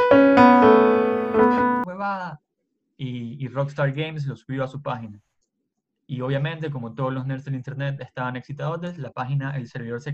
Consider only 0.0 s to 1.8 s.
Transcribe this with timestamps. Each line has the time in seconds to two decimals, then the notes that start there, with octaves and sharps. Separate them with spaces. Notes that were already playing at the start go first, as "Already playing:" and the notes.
Already playing: B4
0.11 C#4
0.37 B3
0.62 A3
1.34 A3
1.39 B3
1.58 B3